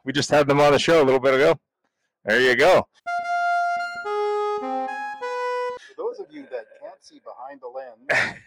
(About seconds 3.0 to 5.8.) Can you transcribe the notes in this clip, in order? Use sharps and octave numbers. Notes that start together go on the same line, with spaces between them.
F5
F5
F6
G#4
C4
G#5
B4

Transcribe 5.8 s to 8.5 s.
For those of you that can't see behind the lens,